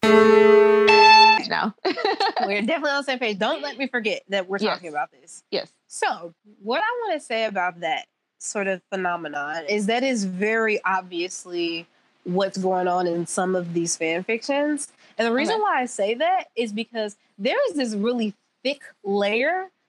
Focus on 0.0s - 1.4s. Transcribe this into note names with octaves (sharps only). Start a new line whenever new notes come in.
A3 G#4
A5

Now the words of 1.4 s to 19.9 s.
page now. We're definitely on the same page. Don't let me forget that we're Yes. talking about this. yes. So, what I want to say about that sort of phenomenon is that is very obviously what's going on in some of these fan fictions. And the reason Okay. why I say that is because there is this really thick layer,